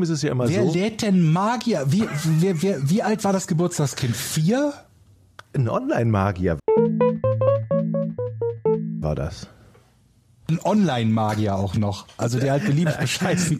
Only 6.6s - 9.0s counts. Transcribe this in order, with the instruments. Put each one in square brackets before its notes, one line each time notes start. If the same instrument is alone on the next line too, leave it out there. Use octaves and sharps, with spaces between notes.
[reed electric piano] A4
E3 A3 A#4
B4
A2 C5
C5
C#5
E3 A3 C#5
C#5
A2 B4
A#4
E3 A4
A3